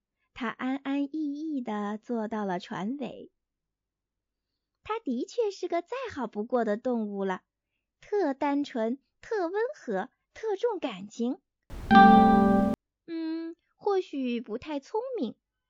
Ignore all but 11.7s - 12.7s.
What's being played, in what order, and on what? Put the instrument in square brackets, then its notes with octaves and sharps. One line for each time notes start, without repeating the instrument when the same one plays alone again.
[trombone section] G3 [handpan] A3 C4 [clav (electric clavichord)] G4 G5